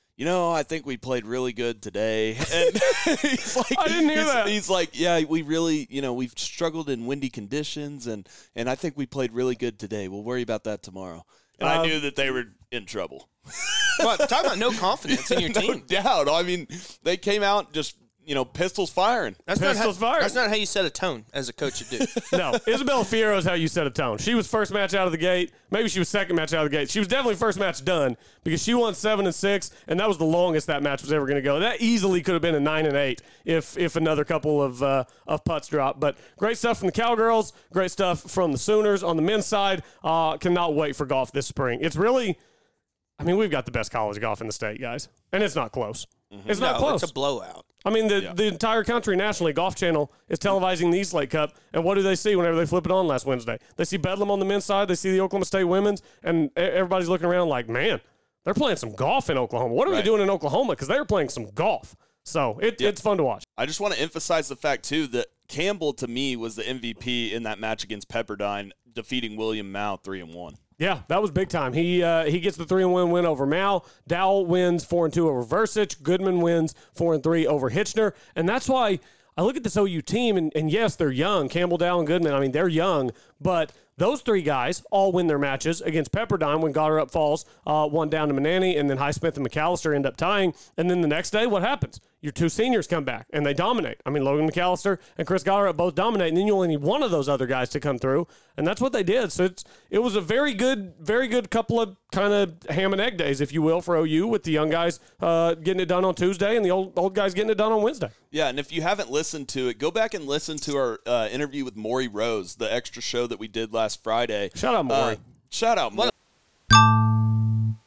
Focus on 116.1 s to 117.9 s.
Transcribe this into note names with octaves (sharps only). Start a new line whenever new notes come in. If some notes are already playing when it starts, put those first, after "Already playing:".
A2 A5 D6 G6